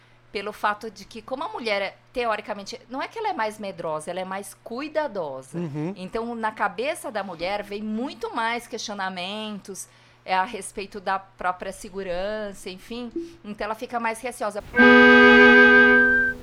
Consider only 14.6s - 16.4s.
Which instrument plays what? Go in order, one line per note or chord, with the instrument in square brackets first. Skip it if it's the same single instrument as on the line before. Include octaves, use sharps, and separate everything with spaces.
[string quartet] B3 G#4 [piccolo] G6